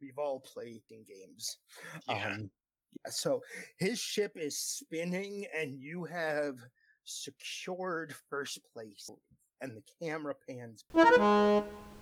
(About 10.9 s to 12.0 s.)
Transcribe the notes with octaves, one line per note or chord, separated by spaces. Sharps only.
E4
A#4
B4
G#3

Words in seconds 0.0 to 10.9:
We've all played in games. Yeah. Um, so his ship is spinning, and you have secured first place. And the camera pans